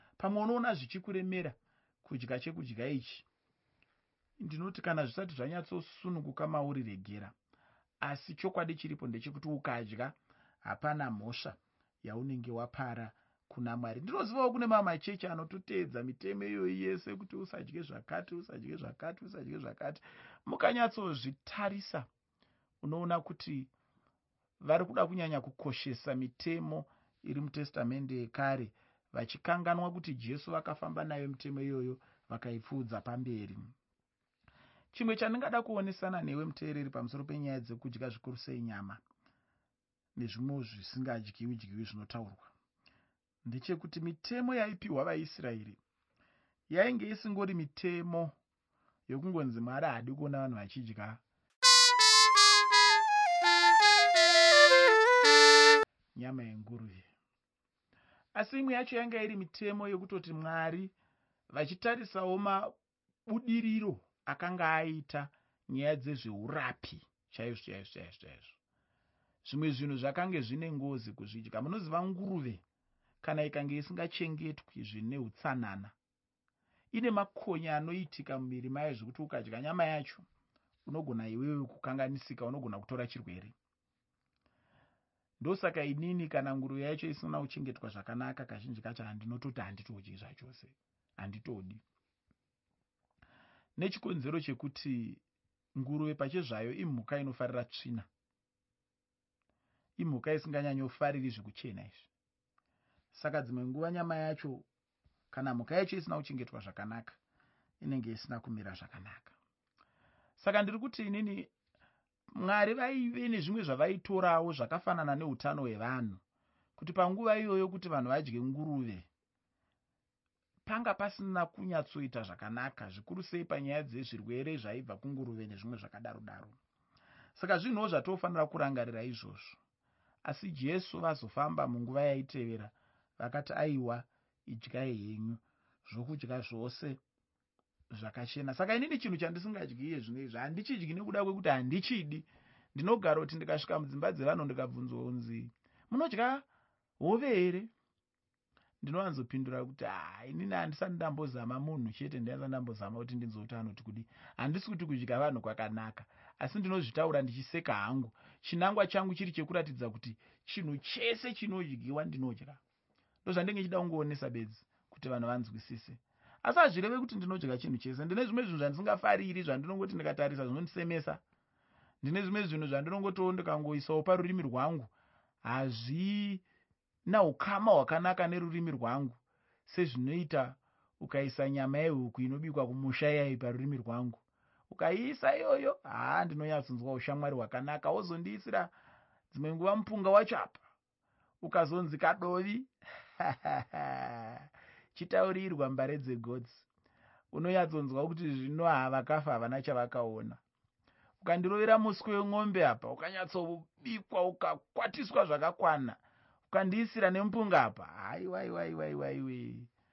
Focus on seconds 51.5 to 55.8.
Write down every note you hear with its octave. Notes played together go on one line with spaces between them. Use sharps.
B4 C6
B5
A4
C6
G#4 D6
C6
G#4 B5
A5
G#5
F5
F4 A5
A5
G#4 G#5
F5
F4 E5
F5
E5
D5
C5
A4
B4
D4 A4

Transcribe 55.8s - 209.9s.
nyama yenguruve asi imwe yacho yanga iri mitemo yokutoti mwari vachitarisawo mabudiriro akanga aita nyaya dzezveurapi. Chaizvo chaizvo chaizvo chaizvo zvimwe zvinhu zvakange zvine ngozi kuzvidya. Munoziva nguruve kana ikange isingachengetwi zvine utsanana. Ine makonya anoitika mumiri mayo zvekuti ukadya. Nyama yacho unogona iwewe kukanganisika unogona kutora chirwere ndosaka inini kana nguruve yacho isina kuchengetwa zvakanaka kazhinji kacho handinototi handitodyi zvachose. Handitodi. Nechikonzero chekuti nguruve pachezvayo imhuka inofarira tsvina. Imhuka isinganyanyofariri zvekuchena izvi. Saka dzimwe nguva nyama yacho kana mhuka yacho isina kuchengetwa zvakanaka inenge isina kumira zvakanaka. Saka ndiri kuti inini mwari vaive nezvimwe zvavaitorawo zvakafanana neutano hwevanhu. Kuti panguva iyoyo kuti vanhu vadye nguruve panga pasina kunyatsoita zvakanaka zvikuru sei panyaya dzezvirwere zvaibva kunguruve nezvimwe zvakadaro daro. Saka zvinhuwo zvatofanira kurangarira izvozvo. Asi jesu vazofamba munguva yaitevera vakati aiwa idyai henyu zvokudya zvose zvakachena. Saka inini chinhu chandisingadyiye zvino izvi handichidyi nekuda kwekuti handichidi. Ndinogara kuti ndikasvika mudzimba dzevanhu ndikabvunzwa kunzi munodya hove here? Ndinowanzopindura kuti ha inini handisati ndambozama munhu chete ndiyasati ndambozama kuti ndinzwa kuti anoti kudi handisi kuti kudya vanhu kwakanaka asi ndinozvitaura ndichiseka hangu. Chinangwa changu chiri chekuratidza kuti chinhu chese chinodyiwa ndinodya. Ndozvandinge chida kungoonesa bedzi kuti vanhu vanzwisise asi hazvireve kuti ndinodya chinhu chese. Ndine zvimwe zvinhu zvandisingafariri zvandinongoti ndikatarisa zvinondisemesa ndine zvimwe zvinhu zvandinongotoo ndikangoisawo parurimi rwangu. Hazvina ukama hwakanaka nerurimi rwangu sezvinoita ukaisa nyama yehuku inobikwa kumusha iyai parurimi rwangu. Ukaiisa iyoyo haa ndinonyatsonzwa ushamwari hwakanaka. Wozondiisira dzimwe nguva mupunga wacho apa. Ukazonzi kadovi chitaurirwa mbare dzegodzi unonyatsonzwa kuti zvino havakafa havana chavakaona. Ukandirovera muswe wemombe apa ukanyatsobikwa ukakwatiswa zvakakwana ukandiisira nemupunga apa haiwaiwaiwaiwaiwe